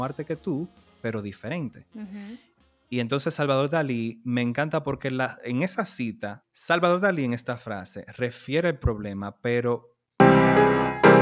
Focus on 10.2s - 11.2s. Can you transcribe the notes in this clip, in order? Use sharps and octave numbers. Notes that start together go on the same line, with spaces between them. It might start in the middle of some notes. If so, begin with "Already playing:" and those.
Already playing: C#2 C3 E3 G3 C4 G4
G#4
C3 E3 G3 C4 G#4 A#4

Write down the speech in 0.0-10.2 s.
arte que tú, pero diferente. Y entonces Salvador Dalí me encanta porque la, en esa cita, Salvador Dalí en esta frase refiere el problema, pero